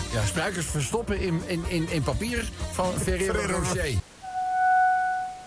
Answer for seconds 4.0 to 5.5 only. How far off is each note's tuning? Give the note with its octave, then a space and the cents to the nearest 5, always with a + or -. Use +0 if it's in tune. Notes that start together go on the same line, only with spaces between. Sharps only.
F#5 +0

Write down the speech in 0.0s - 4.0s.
Ja, spruitjes verstoppen in, in, in, in papier van Ferrero Rocher.